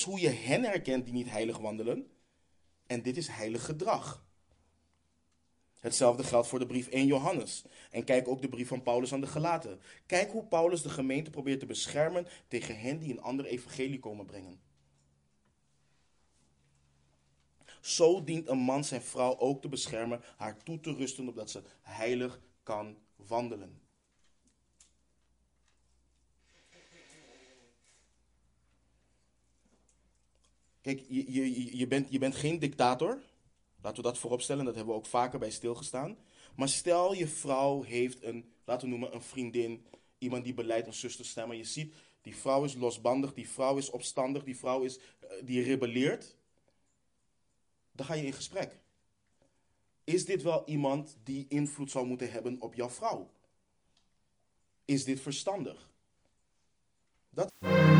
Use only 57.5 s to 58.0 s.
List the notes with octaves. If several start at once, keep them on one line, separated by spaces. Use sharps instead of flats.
F#2 D#3 C5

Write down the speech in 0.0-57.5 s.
hoe je hen herkent die niet heilig wandelen. En dit is heilig gedrag. Hetzelfde geldt voor de brief 1 Johannes. En kijk ook de brief van Paulus aan de Gelaten. Kijk hoe Paulus de gemeente probeert te beschermen tegen hen die een ander evangelie komen brengen. Zo dient een man zijn vrouw ook te beschermen, haar toe te rusten opdat ze heilig kan wandelen. Kijk, je, je, je, bent, je bent geen dictator. Laten we dat vooropstellen, dat hebben we ook vaker bij stilgestaan. Maar stel je vrouw heeft een, laten we noemen, een vriendin, iemand die beleidt een zusterstem. Maar je ziet, die vrouw is losbandig, die vrouw is opstandig, die vrouw is, eh, die rebelleert dan ga je in gesprek. Is dit wel iemand die invloed zou moeten hebben op jouw vrouw? Is dit verstandig? Dat